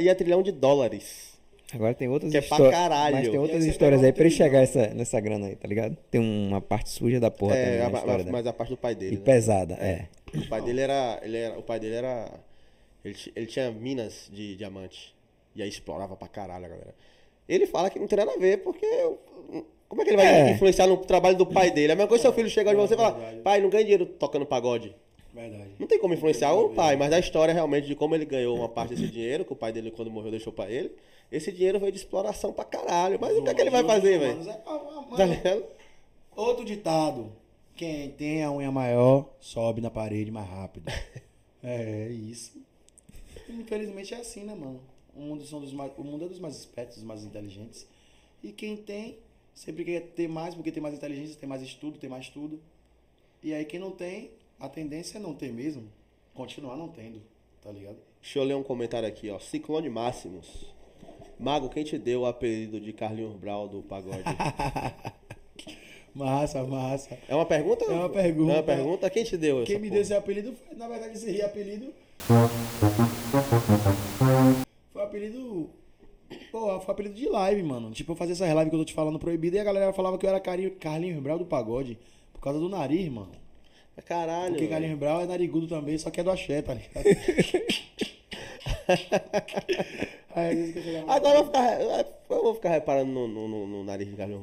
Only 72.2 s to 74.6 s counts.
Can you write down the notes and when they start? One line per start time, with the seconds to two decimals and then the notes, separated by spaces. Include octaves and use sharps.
72.29 A#2
72.82 G#2
72.98 A#2
73.33 C#3
73.52 A#2
73.69 G#2
73.85 G2
74.20 C3